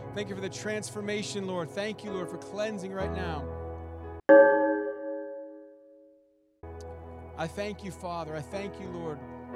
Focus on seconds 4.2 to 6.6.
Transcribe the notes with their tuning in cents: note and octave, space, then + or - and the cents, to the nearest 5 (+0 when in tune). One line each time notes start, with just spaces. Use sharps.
D#4 +5 G#4 -10 C#5 +0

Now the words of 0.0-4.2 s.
Thank you for the transformation, Lord. Thank you, Lord, for cleansing right now.